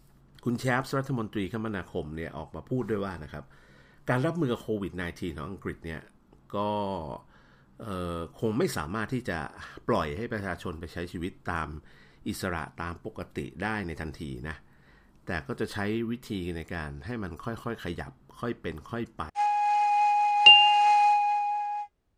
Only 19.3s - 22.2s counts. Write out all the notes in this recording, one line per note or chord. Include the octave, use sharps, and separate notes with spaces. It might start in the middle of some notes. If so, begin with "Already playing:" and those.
G#5
F7